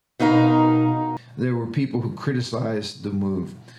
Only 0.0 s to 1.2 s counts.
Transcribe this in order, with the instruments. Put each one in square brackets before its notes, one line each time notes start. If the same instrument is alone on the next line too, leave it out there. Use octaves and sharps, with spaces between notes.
[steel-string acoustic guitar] B2 D#4 A#4 F5 A#5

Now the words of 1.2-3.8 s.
there were people who criticized the move,